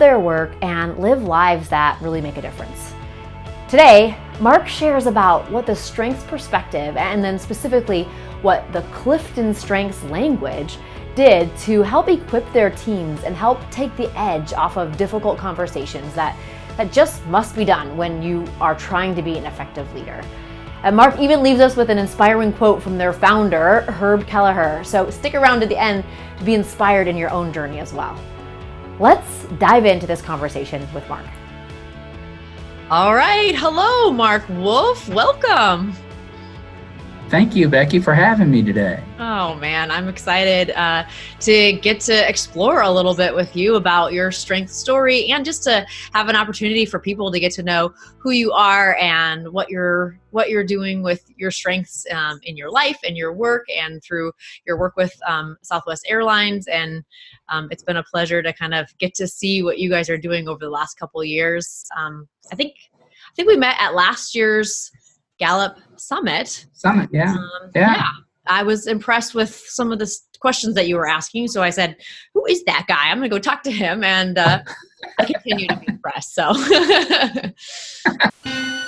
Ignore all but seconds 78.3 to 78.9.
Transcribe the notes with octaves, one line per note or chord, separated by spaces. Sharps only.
C4 F#6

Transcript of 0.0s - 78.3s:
their work, and live lives that really make a difference. Today, Mark shares about what the strengths perspective and then specifically what the Clifton Strengths language did to help equip their teams and help take the edge off of difficult conversations that, that just must be done when you are trying to be an effective leader. And Mark even leaves us with an inspiring quote from their founder, Herb Kelleher. So stick around to the end to be inspired in your own journey as well. Let's dive into this conversation with Mark. All right. Hello, Mark Wolf. Welcome. Thank you, Becky, for having me today. Oh, man, I'm excited uh, to get to explore a little bit with you about your strength story and just to have an opportunity for people to get to know who you are and what you're what you're doing with your strengths um, in your life and your work and through your work with um, Southwest Airlines. And um, it's been a pleasure to kind of get to see what you guys are doing over the last couple years. Um, I think I think we met at last year's Gallup Summit. Summit, yeah. Um, yeah. yeah. I was impressed with some of the questions that you were asking. So I said, Who is that guy? I'm going to go talk to him. And uh, I continue to be impressed. So,